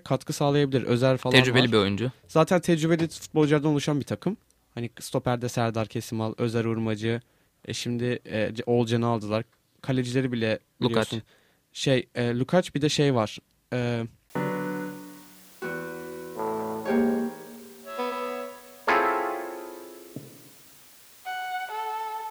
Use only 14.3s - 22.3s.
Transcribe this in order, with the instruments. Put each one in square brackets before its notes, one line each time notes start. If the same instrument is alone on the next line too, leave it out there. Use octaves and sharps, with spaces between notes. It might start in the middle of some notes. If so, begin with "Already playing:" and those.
[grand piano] D3 F#3 B3 D4
[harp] E2 F#4
[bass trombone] A2
[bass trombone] G#2 [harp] A#3 G4 C#5
[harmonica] C#5 E5
[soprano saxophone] B3
B3
[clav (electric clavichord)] C4 E4 F4 G#4 A4 C#5
[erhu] F#5
A4